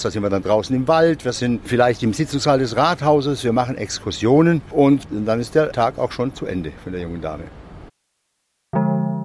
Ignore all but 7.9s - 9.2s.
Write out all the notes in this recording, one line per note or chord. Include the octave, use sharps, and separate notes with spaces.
D3 F3 G#3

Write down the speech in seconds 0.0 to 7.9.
Da sind wir dann draußen im Wald, wir sind vielleicht im Sitzungssaal des Rathauses, wir machen Exkursionen und dann ist der Tag auch schon zu Ende von der jungen Dame.